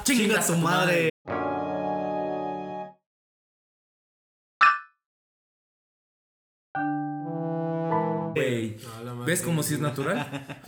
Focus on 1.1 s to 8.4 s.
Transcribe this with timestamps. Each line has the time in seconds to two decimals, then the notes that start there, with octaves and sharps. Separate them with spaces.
1.28 F#2 A#2 D3 F#3 C#4 D#5 G#5
4.61 D6 E6 F#6 G6 A6 D#7
6.75 D3 D4 G5
7.22 E3
7.90 A#2 G#3 A#4 A5 B5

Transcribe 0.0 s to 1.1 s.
Chinga tu madre.